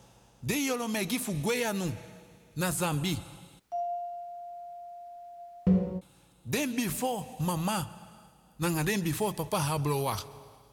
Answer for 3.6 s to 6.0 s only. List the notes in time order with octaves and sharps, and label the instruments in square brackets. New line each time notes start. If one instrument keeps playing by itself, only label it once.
[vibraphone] F5
[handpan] F#3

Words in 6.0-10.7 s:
Den before mama. Nanga den before papa hablowa.